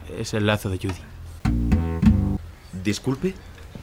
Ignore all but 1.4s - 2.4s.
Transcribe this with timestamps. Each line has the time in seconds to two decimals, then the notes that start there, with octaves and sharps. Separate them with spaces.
1.45 A#1
1.72 E2
2.02 G1 D2